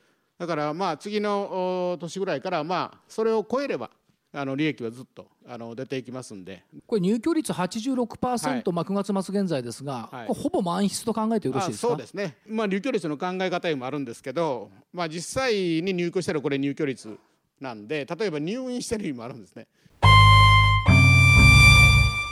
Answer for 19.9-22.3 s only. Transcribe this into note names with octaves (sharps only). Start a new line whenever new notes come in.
G#1 C6
F#2 C3 D6
G#1 C#2 C3